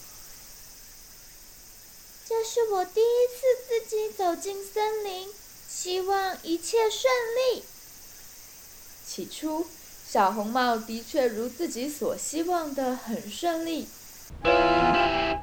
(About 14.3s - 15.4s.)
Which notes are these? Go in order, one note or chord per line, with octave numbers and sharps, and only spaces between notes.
E2 E4 F4 B4 C#5 G#5
E4 G4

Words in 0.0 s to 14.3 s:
这是我第一次自己走进森林，希望一切顺利。起初，小红帽的确如自己所希望的很顺利，